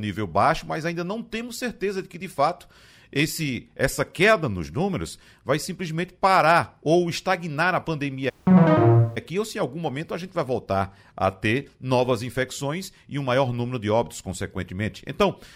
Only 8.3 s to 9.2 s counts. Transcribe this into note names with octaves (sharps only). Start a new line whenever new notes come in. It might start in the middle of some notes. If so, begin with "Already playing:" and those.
F#3
E3
D#4
A#2